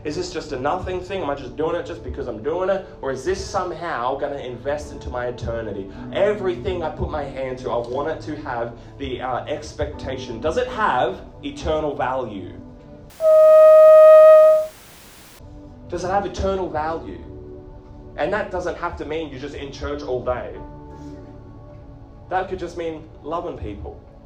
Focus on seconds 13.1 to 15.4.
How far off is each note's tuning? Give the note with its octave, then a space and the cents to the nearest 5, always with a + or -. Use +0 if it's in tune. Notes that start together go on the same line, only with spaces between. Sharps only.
D#5 +10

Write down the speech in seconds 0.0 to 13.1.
Is this just a nothing thing? Am I just doing it just because I'm doing it? Or is this somehow going to invest into my eternity? Everything I put my hand to, I want it to have the uh, expectation. Does it have eternal value?